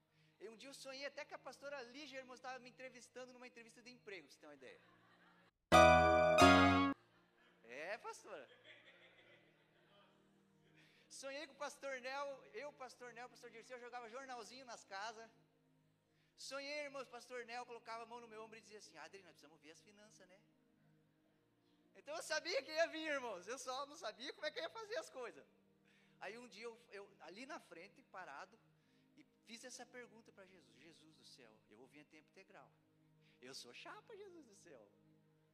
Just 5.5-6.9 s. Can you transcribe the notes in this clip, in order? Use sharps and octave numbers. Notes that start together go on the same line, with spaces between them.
E2 E4 D#5 F#5 D6
F#2 C#4 C#5 F5 D#6